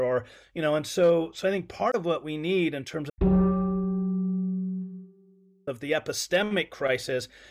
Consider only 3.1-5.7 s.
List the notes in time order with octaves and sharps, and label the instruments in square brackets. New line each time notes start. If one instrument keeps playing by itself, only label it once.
[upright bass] F#3 [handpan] F#4 G4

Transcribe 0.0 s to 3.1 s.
or you know and so so i think part of what we need in terms